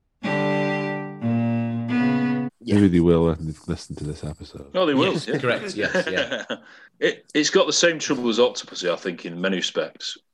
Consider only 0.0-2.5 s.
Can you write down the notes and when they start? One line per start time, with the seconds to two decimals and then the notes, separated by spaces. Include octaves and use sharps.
0.23 D3 G3 G4
1.22 A#2
1.88 C#3 B3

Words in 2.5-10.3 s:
Maybe they will after they've listened to this episode. Oh, they will. Yes, yeah. correct, yes, yeah. it, it's got the same trouble as Octopussy, I think, in many respects.